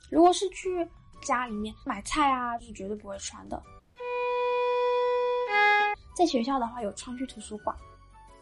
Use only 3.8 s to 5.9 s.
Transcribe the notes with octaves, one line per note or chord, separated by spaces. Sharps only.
B4
G#4